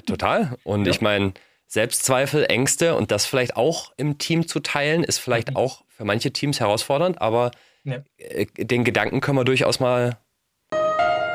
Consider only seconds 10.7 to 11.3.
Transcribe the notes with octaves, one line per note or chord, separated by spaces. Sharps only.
D#5
F5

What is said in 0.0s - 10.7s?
total. Und ja. ich meine, Selbstzweifel, Ängste und das vielleicht auch im Team zu teilen, ist vielleicht mhm. auch für manche Teams herausfordernd, aber ja. Äh, den Gedanken können wir durchaus mal